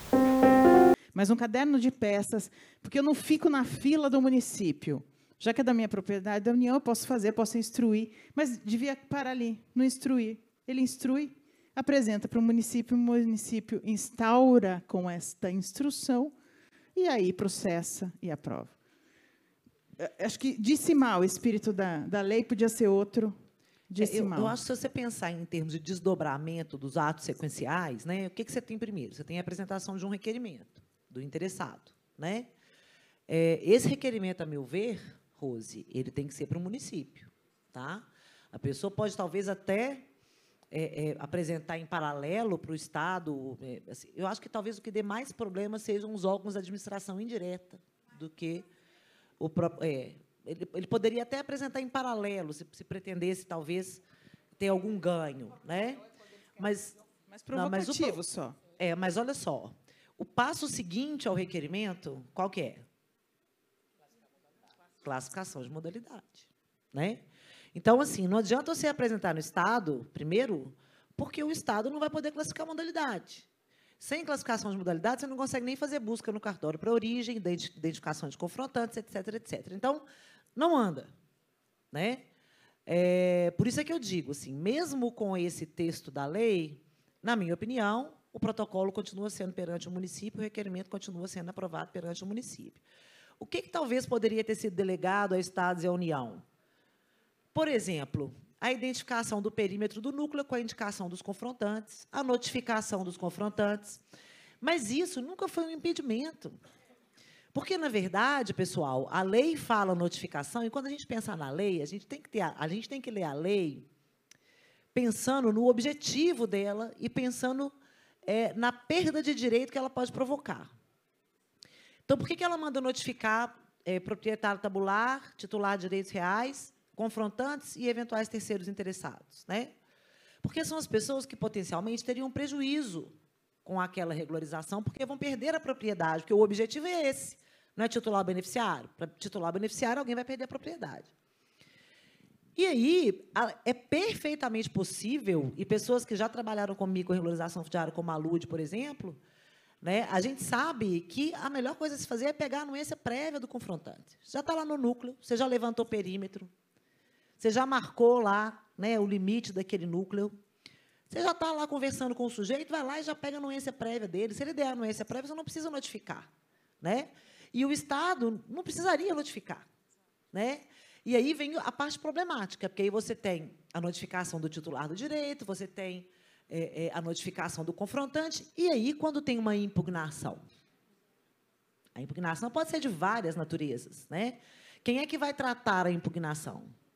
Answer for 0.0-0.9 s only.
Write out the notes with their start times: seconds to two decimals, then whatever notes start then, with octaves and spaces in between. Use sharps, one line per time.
0.13 C4
0.43 C4
0.65 F4
0.74 F#4